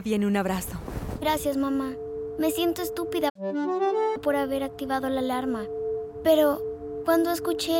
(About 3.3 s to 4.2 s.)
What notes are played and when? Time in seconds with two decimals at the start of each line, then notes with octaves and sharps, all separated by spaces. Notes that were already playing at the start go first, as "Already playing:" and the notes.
3.38 G3
3.52 D4
3.65 F#4
3.78 G4
3.91 A4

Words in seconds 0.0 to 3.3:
bien un abrazo. Gracias, mamá. Me siento estúpida